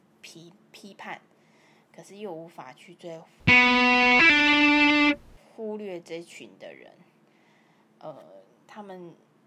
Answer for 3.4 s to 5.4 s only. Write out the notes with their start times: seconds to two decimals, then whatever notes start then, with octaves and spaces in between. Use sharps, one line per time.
3.48 B3
4.19 E4
4.29 D4